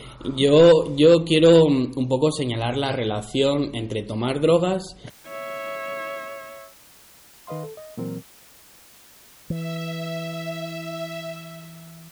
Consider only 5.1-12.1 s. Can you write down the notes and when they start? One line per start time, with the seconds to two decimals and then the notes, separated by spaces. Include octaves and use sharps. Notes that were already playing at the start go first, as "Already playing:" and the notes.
5.27 C#5 E5
7.47 D#3 B4 D#5 F5 C6
7.63 A4
7.77 D#5
7.97 A#2 E3 F#3 C4 A#4
9.50 E3 E5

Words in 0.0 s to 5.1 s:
Yo, yo quiero un poco señalar la relación entre tomar drogas,